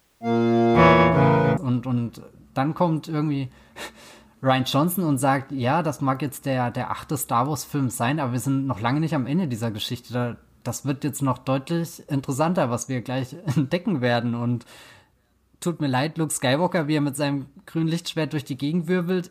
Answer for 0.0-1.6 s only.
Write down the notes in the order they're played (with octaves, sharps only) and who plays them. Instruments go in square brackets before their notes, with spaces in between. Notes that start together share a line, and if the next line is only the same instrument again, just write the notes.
[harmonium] A#2 A#3 F5
[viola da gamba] E2 E3 C#5
[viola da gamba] A2 C#3 [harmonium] A#4 B4